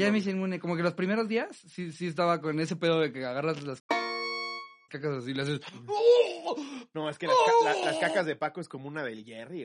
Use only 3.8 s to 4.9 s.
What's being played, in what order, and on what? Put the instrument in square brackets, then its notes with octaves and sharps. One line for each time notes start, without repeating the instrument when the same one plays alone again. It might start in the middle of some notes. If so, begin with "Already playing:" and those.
[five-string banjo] A#3 F4 A#4 [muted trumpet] C#6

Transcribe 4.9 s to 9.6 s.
cacas así y le haces... No, es que las, ca- la- las cacas de Paco es como una del Jerry,